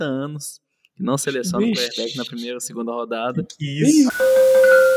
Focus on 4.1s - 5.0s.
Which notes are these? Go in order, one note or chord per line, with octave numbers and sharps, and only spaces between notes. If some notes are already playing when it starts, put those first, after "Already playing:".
Already playing: F#6
C5
C5
C5
F#6
C5 F6